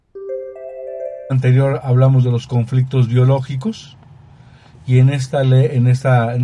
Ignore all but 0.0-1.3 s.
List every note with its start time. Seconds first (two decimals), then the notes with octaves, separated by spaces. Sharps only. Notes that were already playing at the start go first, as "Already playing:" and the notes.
0.15 G4
0.29 C5
0.56 E5
0.69 E5
0.87 D5
1.00 C5
1.05 D5